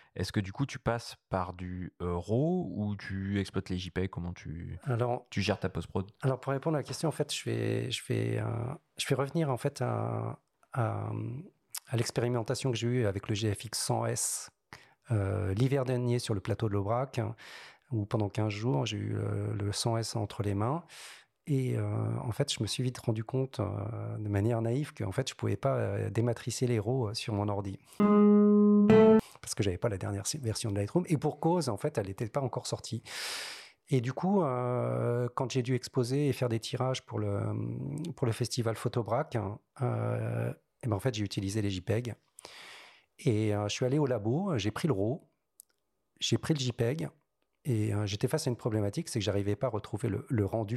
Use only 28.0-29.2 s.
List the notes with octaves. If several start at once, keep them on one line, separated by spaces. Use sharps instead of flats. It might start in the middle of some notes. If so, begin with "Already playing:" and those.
Already playing: G#3
A3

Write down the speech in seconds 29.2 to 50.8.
parce que j'avais pas la dernière version de Lightroom. Et pour cause, en fait, elle n'était pas encore sortie. Et du coup, quand j'ai dû exposer et faire des tirages pour le, pour le festival Photobrac, et ben en fait, j'ai utilisé les JPEG. Et je suis allé au labo, j'ai pris le RAW, j'ai pris le JPEG, et euh, j'étais face à une problématique, c'est que j'arrivais pas à retrouver le, rendu